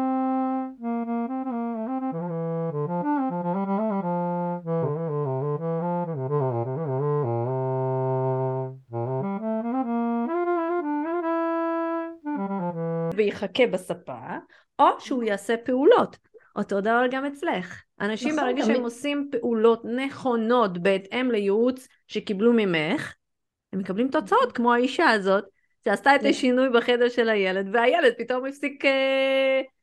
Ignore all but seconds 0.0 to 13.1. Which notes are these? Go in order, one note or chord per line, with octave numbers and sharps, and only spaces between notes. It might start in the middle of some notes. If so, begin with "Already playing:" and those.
Already playing: C4
A#3
A#3
C4
C4
A#3
A3
C4
C4
E3
F3
E3
D3
F3
D4
C4
F3
F3
G3
G3
A3
G3
F3
E3
C3
D3
E3
D3
C3
D3
E3
F3
E3
C3
D3
C3
A#2
C3
E3
C3
D3
A#2
C3
A#2
C3
G3
A3
A#3
C4
A#3
E4
F4
F4
E4
F4
D4
E4
F4
E4
D4
G3
G3
F3
E3